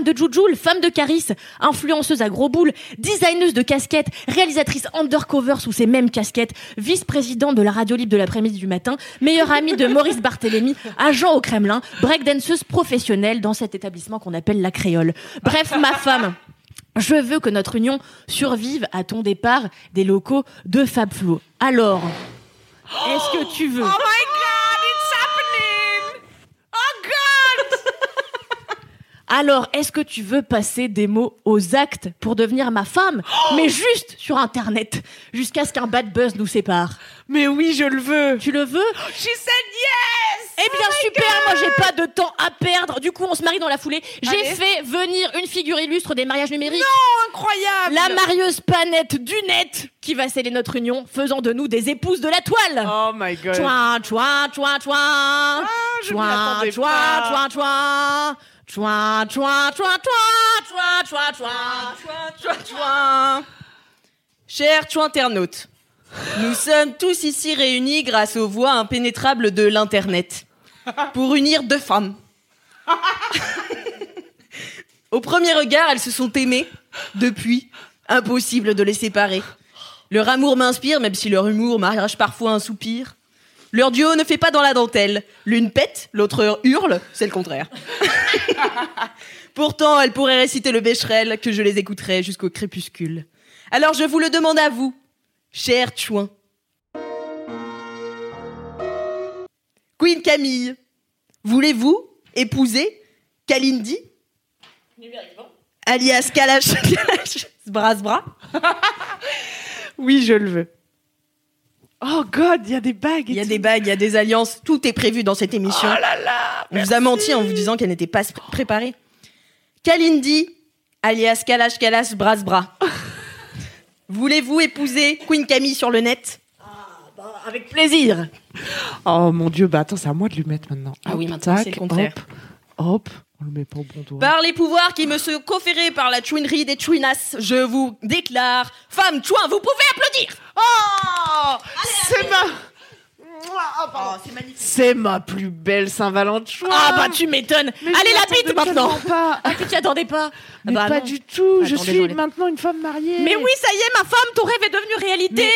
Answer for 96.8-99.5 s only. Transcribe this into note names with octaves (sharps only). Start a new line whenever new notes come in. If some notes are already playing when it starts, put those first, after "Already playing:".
D#4 F4 A#4
A#2 A#4
D#1
F4 F#4 D#5 E5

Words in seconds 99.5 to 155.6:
Queen Camille, voulez-vous épouser Kalindi? Alias Kalash, Kalash Brasbra Oui, je le veux. Oh god, il y a des bagues. Il y a des bagues, il y a des alliances, tout est prévu dans cette émission. Oh là là. On vous a menti en vous disant qu'elle n'était pas pr- préparée. Kalindi, alias Kalash Kalash Brasbra. Voulez-vous épouser Queen Camille sur le net? Avec plaisir. Oh mon dieu, bah attends, c'est à moi de lui mettre maintenant. Ah oui, maintenant, c'est le contraire. Hop, hop, on le met pas au bon doigt. Par les pouvoirs qui me sont conférés par la chouinerie des chouinas, je vous déclare, femme chouin, vous pouvez applaudir Oh C'est ma... c'est magnifique. C'est ma plus belle Saint-Valentin. Ah bah tu m'étonnes. Allez la bite maintenant. pas. Ah tu t'y attendais pas. Mais bah pas non. du tout. Je Attendez, suis maintenant une femme mariée. Mais oui, ça y est, ma femme, ton rêve est devenu réalité.